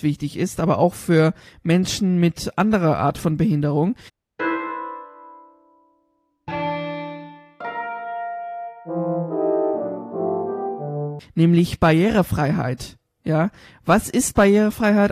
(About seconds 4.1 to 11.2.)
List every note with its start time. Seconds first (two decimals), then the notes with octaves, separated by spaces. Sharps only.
4.39 D4 E4 B4 C5
6.48 E3 D4 A5
7.60 A#4 F5
8.86 E3 F3
9.29 D#4 E4 F#4 G4 A4 D#5
9.74 A#2 F#3 D4
10.11 G#2 F3 A3 E4 F4 G4
10.44 G#3 A#3 B3 G4
10.78 D3